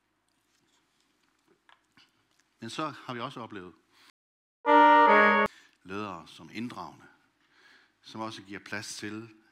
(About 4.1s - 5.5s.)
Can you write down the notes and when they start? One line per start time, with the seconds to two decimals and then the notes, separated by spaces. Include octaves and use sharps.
4.67 D4 A#4
5.07 G#3 C#5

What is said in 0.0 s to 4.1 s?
Men så har vi også oplevet